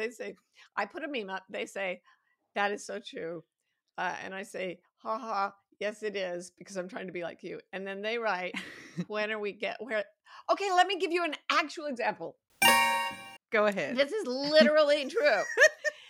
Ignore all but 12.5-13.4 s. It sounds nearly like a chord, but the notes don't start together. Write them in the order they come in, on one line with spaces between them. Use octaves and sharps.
G5 A#5 C#5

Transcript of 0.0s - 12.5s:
They say, I put a meme up. They say, that is so true. Uh, and I say, ha ha, yes, it is, because I'm trying to be like you. And then they write, when are we get where? Okay, let me give you an actual example.